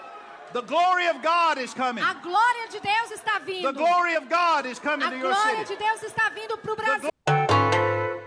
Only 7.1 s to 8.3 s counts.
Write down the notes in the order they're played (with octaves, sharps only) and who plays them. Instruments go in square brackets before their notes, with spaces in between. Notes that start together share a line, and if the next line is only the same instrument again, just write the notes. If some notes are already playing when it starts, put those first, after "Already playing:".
[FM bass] D3 [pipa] F#3 [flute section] A4 G5
[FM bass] G#2 [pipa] C#4 F4 [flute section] A4 B4
[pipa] F3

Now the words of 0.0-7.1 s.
The glory of God is coming. A glória de Deus está vindo. The glory of God is coming A to your glória de city. Deus está vindo para o The Brasil.